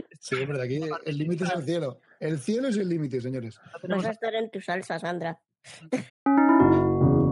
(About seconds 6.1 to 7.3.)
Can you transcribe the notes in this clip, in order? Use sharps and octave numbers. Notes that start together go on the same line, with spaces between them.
C#4
D#4
E4
F#1 F#4
E2 C#3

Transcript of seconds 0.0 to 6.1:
Sí, hombre, de aquí el límite es el cielo. El cielo es el límite, señores. Vas a estar en tu salsa, Sandra.